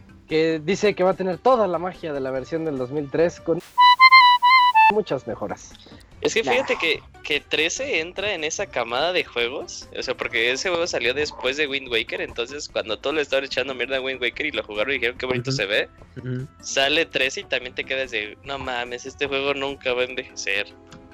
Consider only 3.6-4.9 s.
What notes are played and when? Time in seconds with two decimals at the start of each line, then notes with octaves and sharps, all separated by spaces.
3.78 B5
3.99 C6
4.11 C6
4.21 B5
4.42 B5
4.50 C6
4.59 B5
4.75 A5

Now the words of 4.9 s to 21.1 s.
muchas mejoras. Es que fíjate que, que 13 entra en esa camada de juegos. O sea, porque ese juego salió después de Wind Waker. Entonces, cuando todos le estaban echando mierda a Wind Waker y lo jugaron y dijeron qué bonito se ve, sale 13 y también te quedas de no mames, este juego nunca va a envejecer.